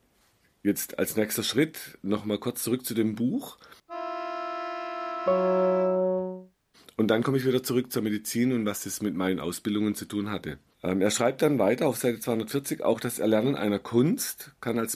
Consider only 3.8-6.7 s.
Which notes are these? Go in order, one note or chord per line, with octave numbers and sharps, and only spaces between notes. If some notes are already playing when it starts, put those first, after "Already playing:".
E4 F4 E6
F#3 C#5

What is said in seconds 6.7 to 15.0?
Und dann komme ich wieder zurück zur Medizin und was das mit meinen Ausbildungen zu tun hatte. Ähm, er schreibt dann weiter auf Seite 240, auch das Erlernen einer Kunst kann als